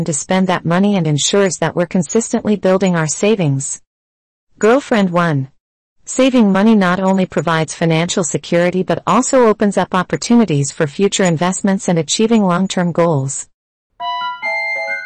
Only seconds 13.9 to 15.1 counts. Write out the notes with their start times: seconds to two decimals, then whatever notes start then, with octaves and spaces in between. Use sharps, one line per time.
14.00 F5 B5
14.21 F6
14.42 E5 G#5 A5 C7
14.76 C#5 E5 G#5
14.87 F#6 G6